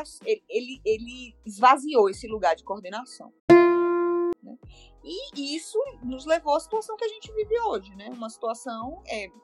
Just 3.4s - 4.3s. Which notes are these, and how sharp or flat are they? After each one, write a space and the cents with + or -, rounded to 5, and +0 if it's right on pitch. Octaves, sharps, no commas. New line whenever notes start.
F4 -10